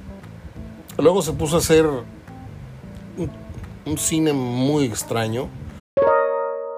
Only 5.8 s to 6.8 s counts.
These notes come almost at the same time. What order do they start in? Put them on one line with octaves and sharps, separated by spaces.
C#5 A#4 D#5